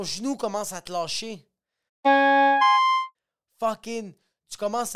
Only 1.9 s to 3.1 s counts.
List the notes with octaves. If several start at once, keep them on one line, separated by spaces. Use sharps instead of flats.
C#4 G#5
C6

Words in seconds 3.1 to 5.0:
Fucking tu commences